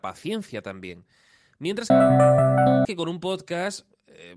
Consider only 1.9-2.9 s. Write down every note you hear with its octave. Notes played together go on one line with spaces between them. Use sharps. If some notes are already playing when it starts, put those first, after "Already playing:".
Already playing: C3 G3 C4 D5 E5 F#5
E5
C3
D5
C3 E5
F#5
C4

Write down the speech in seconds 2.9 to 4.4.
que con un podcast eh,